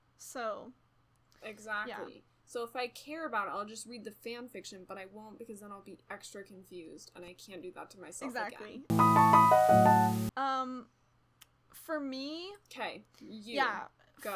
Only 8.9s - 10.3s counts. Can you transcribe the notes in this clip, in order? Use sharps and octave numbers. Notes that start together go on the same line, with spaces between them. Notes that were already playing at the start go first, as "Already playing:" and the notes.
Already playing: A2 E3
B5 D#6
A5 C#6
B5 D#6
D#5 F#5
A2 F#3 D#5 F#5
F#5 A5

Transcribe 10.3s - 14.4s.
Um, for me, Okay, yeah, go.